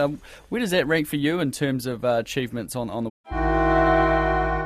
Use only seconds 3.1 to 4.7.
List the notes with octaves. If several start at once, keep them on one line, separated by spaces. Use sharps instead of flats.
A1 D#3 D#4 E4 F#4 F#5 G5 C6